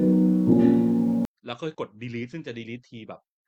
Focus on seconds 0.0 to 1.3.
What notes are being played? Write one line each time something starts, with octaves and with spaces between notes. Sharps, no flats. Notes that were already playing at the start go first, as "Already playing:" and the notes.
Already playing: D#3 F#3 B3
A#2 F3 A#3 C#4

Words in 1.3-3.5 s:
แล้วก็กด delete ซึ่งจะ delete ทีแบบ